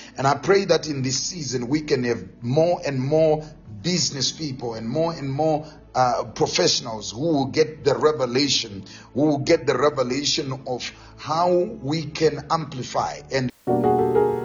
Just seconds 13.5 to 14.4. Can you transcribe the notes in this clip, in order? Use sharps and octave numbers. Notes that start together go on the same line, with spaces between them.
B2 G3 A#3 D4 F#4
F#4 G#4
G4 A4
G#4 A#4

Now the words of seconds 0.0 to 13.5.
And I pray that in this season we can have more and more business people and more and more uh, professionals who will get the revelation, who will get the revelation of how we can amplify and